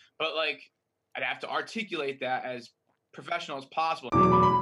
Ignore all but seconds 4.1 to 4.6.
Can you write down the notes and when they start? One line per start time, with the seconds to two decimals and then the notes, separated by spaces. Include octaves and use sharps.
4.12 E2 B2 F#3 D6
4.23 D6
4.32 B5
4.43 B5